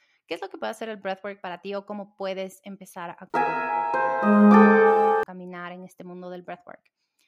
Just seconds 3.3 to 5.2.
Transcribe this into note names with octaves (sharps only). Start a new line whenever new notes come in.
A#4 E5 G#5
C5
G#3 D#5
A4 G5 D6
G#5